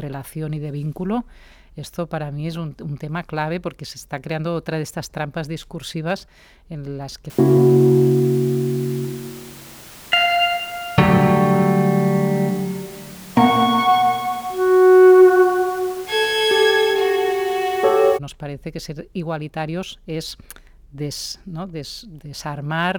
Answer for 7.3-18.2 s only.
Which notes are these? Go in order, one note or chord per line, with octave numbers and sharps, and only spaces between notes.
C#3 A#3 C#4 E4 F#4
F5
D3 F#3 G3 A3
B2 A#3 A#4 F#5 C#6
F#4
A4 G#6
G4
F#4
G4 A4 C#5